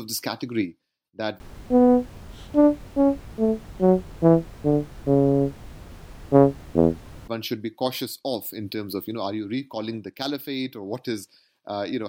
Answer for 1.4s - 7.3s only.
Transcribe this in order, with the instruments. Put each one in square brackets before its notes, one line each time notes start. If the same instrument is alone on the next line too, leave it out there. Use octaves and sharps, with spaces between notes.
[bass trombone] B3
D4
C#4
A3
F#3
E3
D3
C#3
C#3
E2